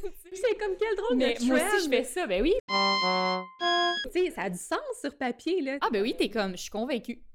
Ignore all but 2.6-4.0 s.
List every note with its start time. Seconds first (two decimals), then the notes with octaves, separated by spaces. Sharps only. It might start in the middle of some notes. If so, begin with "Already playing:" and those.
2.70 G3 C6
3.02 F#3
3.61 F4 G#6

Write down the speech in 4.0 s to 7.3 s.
Tu sais, ça a du sens sur papier, là. Ah, ben oui, t'es comme, je suis convaincue.